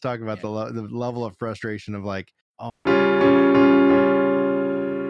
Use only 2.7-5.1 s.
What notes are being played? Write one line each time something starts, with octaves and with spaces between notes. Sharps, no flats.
C#3 G3 C#4 F4
C#3 G3 C#4 F4
C#3 G3 C#4 F4
C#3 G3 C#4 F4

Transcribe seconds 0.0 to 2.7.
talk about the le- the level of frustration of like, oh,